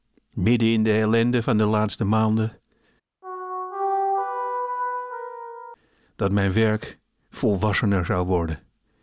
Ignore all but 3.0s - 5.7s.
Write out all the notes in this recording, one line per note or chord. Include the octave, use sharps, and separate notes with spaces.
F#4
G4
B4
B4
A#4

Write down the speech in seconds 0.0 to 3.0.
midden in de ellende van de laatste maanden,